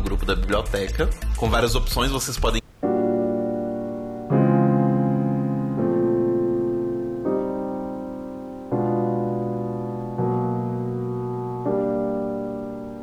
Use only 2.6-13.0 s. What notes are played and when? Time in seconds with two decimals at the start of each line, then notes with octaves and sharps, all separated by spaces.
2.83 A#2 G3 A#3 D4 F#4
4.30 C#3 E3 G#3 C4 F4
5.77 A#2 F3 A3 C4
7.25 G3 C4 D#4 G4
8.71 B2 G#3 B3 D4 F4
10.18 B2 F#3 A#3
11.65 G3 A#3 D4 G4